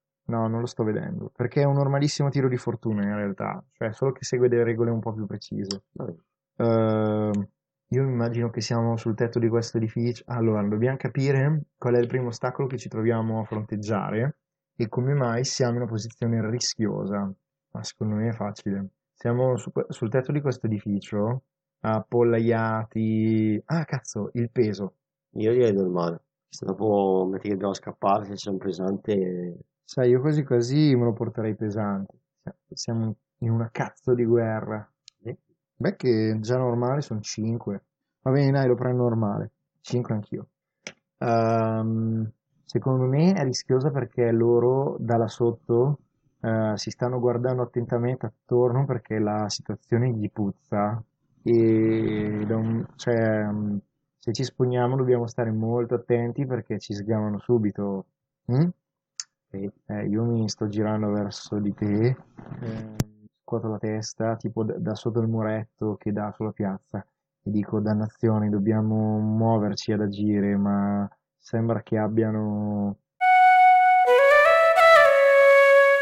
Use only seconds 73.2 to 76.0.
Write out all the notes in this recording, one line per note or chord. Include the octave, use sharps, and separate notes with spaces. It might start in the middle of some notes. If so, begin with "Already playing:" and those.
Already playing: F#5
B4
C#5
D5
E5
F#5
E5
D5
C#5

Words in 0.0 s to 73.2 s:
No, non lo sto vedendo. Perché è un normalissimo tiro di fortuna in realtà. Cioè, solo che segue delle regole un po' più precise. Ehm, io immagino che siamo sul tetto di questo edificio. Allora, dobbiamo capire qual è il primo ostacolo che ci troviamo a fronteggiare e come mai siamo in una posizione rischiosa. Ma secondo me è facile. Siamo su- sul tetto di questo edificio, appollaiati. Ah, cazzo, il peso. Io direi normale. Se dopo metti che dobbiamo scappare, se c'è un pesante, Sai, io così così me lo porterei pesante. Siamo in una cazzo di guerra. Sì. Beh, che già normale sono 5. Va bene, dai, lo prendo normale. 5 anch'io. Ehm, secondo me è rischiosa perché loro da là sotto eh, si stanno guardando attentamente attorno perché la situazione gli puzza e un- cioè, mm, se ci esponiamo dobbiamo stare molto attenti perché ci sgamano subito. Mm? Eh, io mi sto girando verso di te, eh, scuoto la testa, tipo da, da sotto il muretto che dà sulla piazza, e dico, dannazione, dobbiamo muoverci ad agire, ma sembra che abbiano